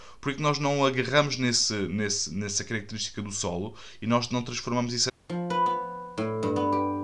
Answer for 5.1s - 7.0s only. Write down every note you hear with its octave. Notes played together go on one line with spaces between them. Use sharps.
F3
B4
B3
A2
G2
B3
G4